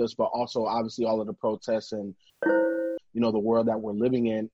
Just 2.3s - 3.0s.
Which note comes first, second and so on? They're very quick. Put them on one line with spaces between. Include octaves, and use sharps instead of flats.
C#5 E4 C5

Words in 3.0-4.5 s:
you know the world that we're living in.